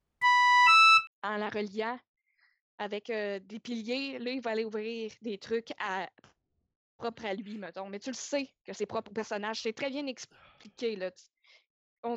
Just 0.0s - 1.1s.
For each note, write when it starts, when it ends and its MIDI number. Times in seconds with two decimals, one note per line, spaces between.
0.22 0.67 83
0.67 0.96 88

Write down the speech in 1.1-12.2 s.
en la reliant avec euh, des piliers. Là, il va aller ouvrir des trucs propres à lui, mettons. Mais tu le sais que c'est propre au personnage. C'est très bien expliqué, On